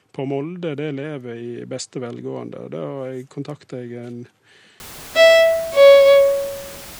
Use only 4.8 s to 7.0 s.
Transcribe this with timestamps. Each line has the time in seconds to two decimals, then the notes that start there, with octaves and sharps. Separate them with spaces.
5.16 E5
5.74 C#5